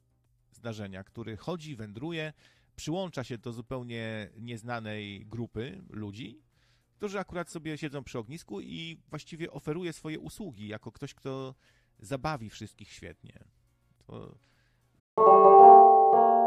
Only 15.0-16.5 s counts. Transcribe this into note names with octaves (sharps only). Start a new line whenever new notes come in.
A3
G3
G3
A#3
A3
A#3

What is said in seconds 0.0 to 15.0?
zdarzenia, który chodzi, wędruje, przyłącza się do zupełnie nieznanej grupy ludzi, którzy akurat sobie siedzą przy ognisku i właściwie oferuje swoje usługi jako ktoś, kto zabawi wszystkich świetnie. To